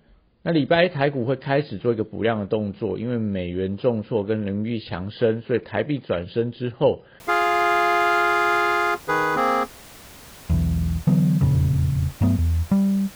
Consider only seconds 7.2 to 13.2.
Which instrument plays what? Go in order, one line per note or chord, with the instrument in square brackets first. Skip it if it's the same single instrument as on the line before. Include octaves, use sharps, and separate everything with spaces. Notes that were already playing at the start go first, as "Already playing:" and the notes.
[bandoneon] F4 G#4 F5
D#3 G#4 B4
A#3 C4 G#4
[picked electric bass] E1 B1 E2
D3 E3 F#3 B3
E1 F2 A#2 C#3
G2 F#3 A3 B3
E2
G3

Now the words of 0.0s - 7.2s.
那礼拜一台股会开始做一个补量的动作，因为美元重挫跟人民币强升，所以台币转升之后